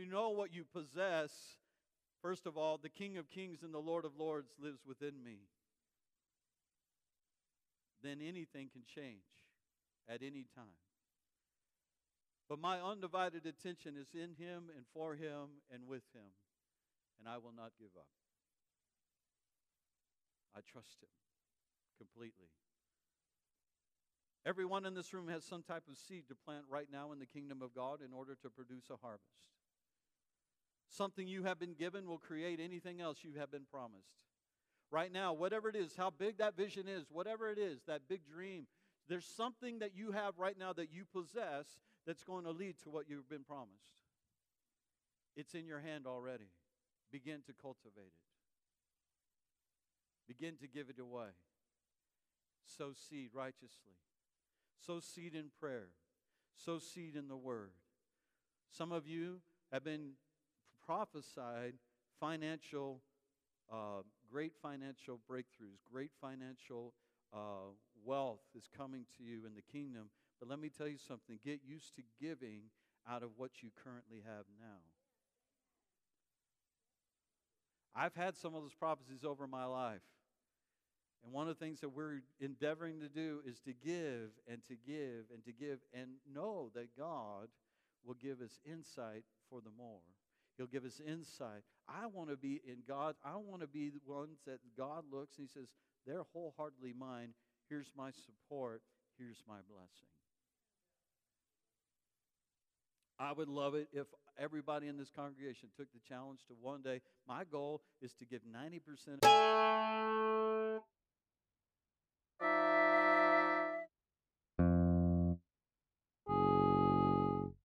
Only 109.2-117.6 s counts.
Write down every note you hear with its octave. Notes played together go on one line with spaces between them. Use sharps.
A3 G#5
F3 D#4 D5 E5
F2
F#1 G#4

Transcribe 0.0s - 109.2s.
know what you possess, first of all, the King of Kings and the Lord of Lords lives within me. Then anything can change at any time. But my undivided attention is in Him and for Him and with Him, and I will not give up. I trust Him completely. Everyone in this room has some type of seed to plant right now in the kingdom of God in order to produce a harvest. Something you have been given will create anything else you have been promised. Right now, whatever it is, how big that vision is, whatever it is, that big dream, there's something that you have right now that you possess that's going to lead to what you've been promised. It's in your hand already. Begin to cultivate it, begin to give it away. Sow seed righteously, sow seed in prayer, sow seed in the word. Some of you have been prophesied financial, uh, great financial breakthroughs, great financial uh, wealth is coming to you in the kingdom. But let me tell you something get used to giving out of what you currently have now. I've had some of those prophecies over my life. And one of the things that we're endeavoring to do is to give and to give and to give and know that God will give us insight for the more. He'll give us insight. I want to be in God. I want to be the ones that God looks and He says, they're wholeheartedly mine. Here's my support. Here's my blessing. I would love it if everybody in this congregation took the challenge to one day. My goal is to give 90%